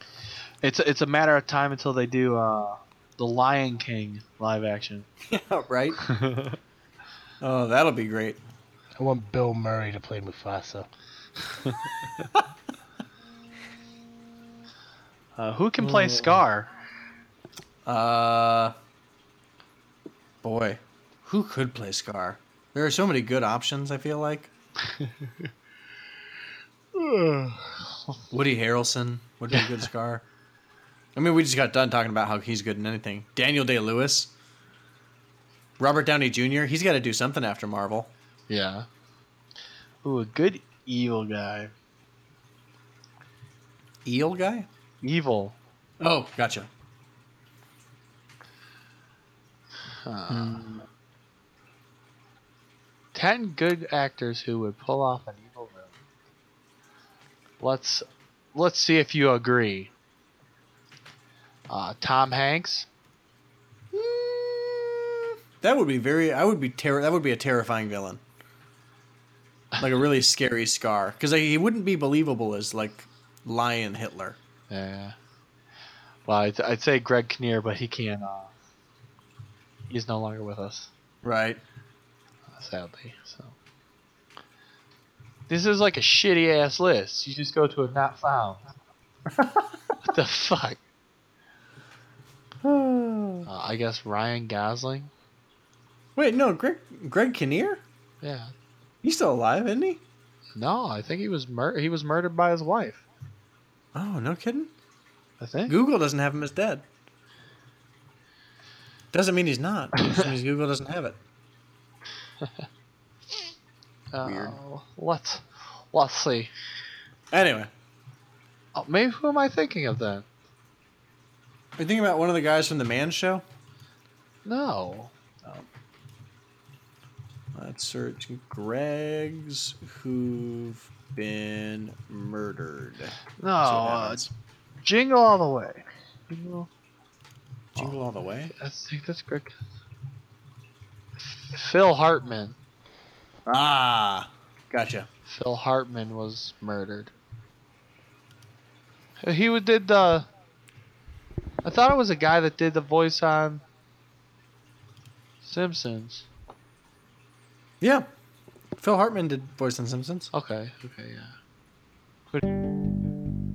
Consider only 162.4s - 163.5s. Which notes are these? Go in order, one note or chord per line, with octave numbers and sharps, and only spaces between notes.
G1 G3
D3
G1
D3
G1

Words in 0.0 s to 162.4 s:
It's a, it's a matter of time until they do uh, the Lion King live action. yeah, right. oh, that'll be great. I want Bill Murray to play Mufasa. Uh, who can play Scar? Uh, boy, who could play Scar? There are so many good options. I feel like Woody Harrelson would be a good Scar. I mean, we just got done talking about how he's good in anything. Daniel Day Lewis, Robert Downey Jr. He's got to do something after Marvel. Yeah. Ooh, a good evil guy. Eel guy. Evil. Oh, gotcha. Uh, Ten good actors who would pull off an. Let's let's see if you agree. Uh, Tom Hanks. Mm, That would be very. I would be terror. That would be a terrifying villain. Like a really scary Scar, because he wouldn't be believable as like Lion Hitler. Yeah. Well, I'd, I'd say Greg Kinnear, but he can't. Uh, he's no longer with us, Right. sadly. So. This is like a shitty ass list. You just go to a not found. what the fuck? Uh, I guess Ryan Gosling. Wait, no, Greg Greg Kinnear? Yeah. He's still alive, isn't he? No, I think he was mur- he was murdered by his wife. Oh, no kidding. I think. Google doesn't have him as dead. Doesn't mean he's not. Just means Google doesn't have it. Weird. Uh, let's let's see. Anyway, Oh, maybe who am I thinking of then? Are you thinking about one of the guys from the Man Show? No. Let's search Greg's who've been murdered. No. See Uh, jingle all the way. Jingle. Jingle all the way. I think that's Greg. Phil Hartman. Ah, gotcha. Phil Hartman was murdered. He did the. I thought it was a guy that did the voice on Simpsons. Yeah, Phil Hartman did voice in Simpsons. Okay, okay, yeah. What